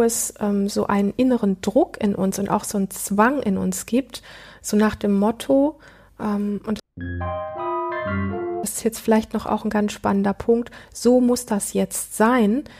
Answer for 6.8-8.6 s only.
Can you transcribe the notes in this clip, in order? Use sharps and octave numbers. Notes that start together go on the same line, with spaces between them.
F2 G#6
D#5 G5 C6
F4 E5 B5 D#6
D#5 C6 G6 A6 C7
F#2 G3 C#6 F6 B6
F4 A4 F5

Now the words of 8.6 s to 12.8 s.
das ist jetzt vielleicht noch auch ein ganz spannender Punkt, so muss das jetzt sein,